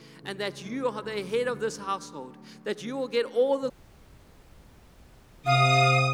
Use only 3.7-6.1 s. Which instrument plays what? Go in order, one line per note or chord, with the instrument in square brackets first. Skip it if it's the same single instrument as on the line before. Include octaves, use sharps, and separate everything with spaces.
[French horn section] C3 [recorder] F5 [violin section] D#6